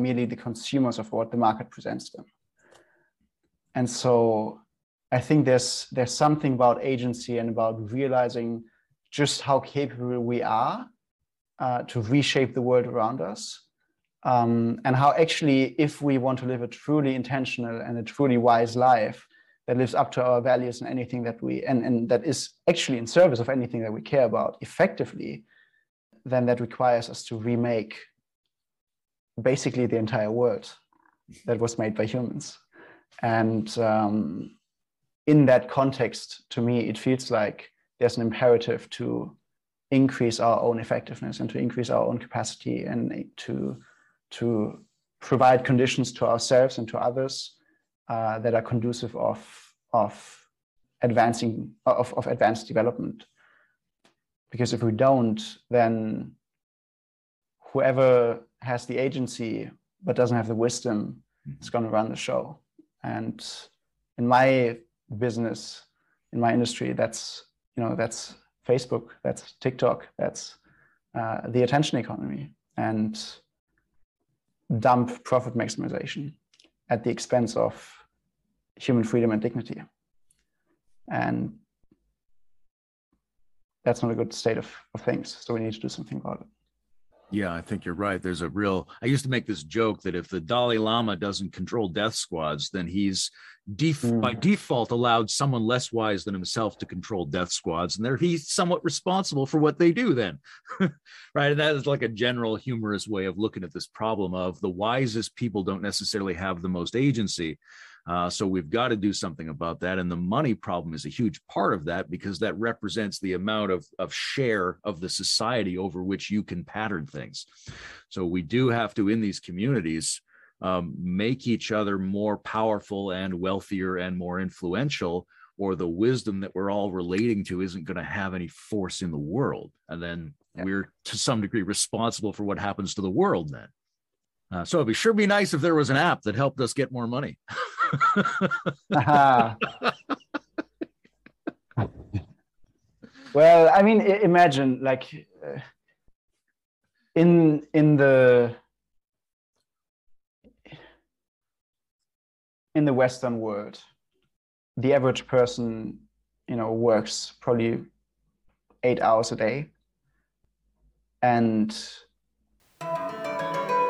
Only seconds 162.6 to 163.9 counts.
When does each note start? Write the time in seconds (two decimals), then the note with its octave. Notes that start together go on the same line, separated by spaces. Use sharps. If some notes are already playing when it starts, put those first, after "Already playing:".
162.81 E3 E5
162.95 F#2
163.09 A3
163.24 G2 D5
163.39 E3 C#5
163.54 G3 C#5
163.69 B4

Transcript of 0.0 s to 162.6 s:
merely the consumers of what the market presents them? And so I think there's there's something about agency and about realizing just how capable we are uh, to reshape the world around us um, and how actually, if we want to live a truly intentional and a truly wise life that lives up to our values and anything that we and, and that is actually in service of anything that we care about effectively, then that requires us to remake basically the entire world that was made by humans. And um, in that context, to me, it feels like there's an imperative to increase our own effectiveness and to increase our own capacity and to to provide conditions to ourselves and to others uh, that are conducive of of advancing of, of advanced development. Because if we don't then whoever has the agency but doesn't have the wisdom mm-hmm. is going to run the show. And in my business in my industry that's you know that's facebook that's tiktok that's uh, the attention economy. And dump profit maximization at the expense of human freedom and dignity. And that's not a good state of, of things. So we need to do something about it. Yeah, I think you're right. There's a real. I used to make this joke that if the Dalai Lama doesn't control death squads, then he's def- mm. by default allowed someone less wise than himself to control death squads, and there he's somewhat responsible for what they do. Then, right? And that is like a general humorous way of looking at this problem of the wisest people don't necessarily have the most agency. Uh, so we've got to do something about that. And the money problem is a huge part of that because that represents the amount of, of share of the society over which you can pattern things. So we do have to, in these communities, um, make each other more powerful and wealthier and more influential or the wisdom that we're all relating to isn't going to have any force in the world and then yeah. we're to some degree responsible for what happens to the world then uh, so it'd be sure be nice if there was an app that helped us get more money uh-huh. well i mean imagine like uh, in in the in the Western world, the average person, you know, works probably eight hours a day, and